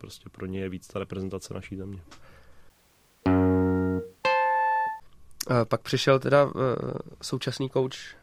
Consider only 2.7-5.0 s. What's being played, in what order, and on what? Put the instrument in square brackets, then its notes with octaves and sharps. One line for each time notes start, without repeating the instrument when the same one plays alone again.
[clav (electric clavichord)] F#2 [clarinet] A#4
[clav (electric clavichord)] C5 [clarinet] A5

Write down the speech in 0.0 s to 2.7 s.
prostě pro ně je víc ta reprezentace naší země.